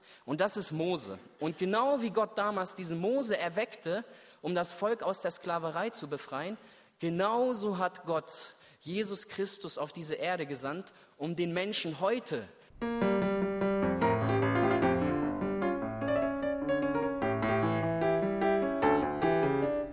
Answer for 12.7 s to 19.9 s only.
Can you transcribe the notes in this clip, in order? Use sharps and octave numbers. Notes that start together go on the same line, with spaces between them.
A#3
G3
G3
G3
G3
F2
A2 A#4
A1
G4
A1
F4
A2 G4
F4
F2 G4
D3
F4
G1
G3
C#4 F4
A2
C#4
D5
E5
C#4
C#4 D5
D3
C#5
C#4
A#4
C#4
A2 G4
A2
G4
E3
E3
E4 G4
G3
E4 G4
C#4
D2 A4
D2
E3 G4
C#3
D4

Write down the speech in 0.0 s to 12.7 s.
Und das ist Mose. Und genau wie Gott damals diesen Mose erweckte, um das Volk aus der Sklaverei zu befreien, genauso hat Gott Jesus Christus auf diese Erde gesandt, um den Menschen heute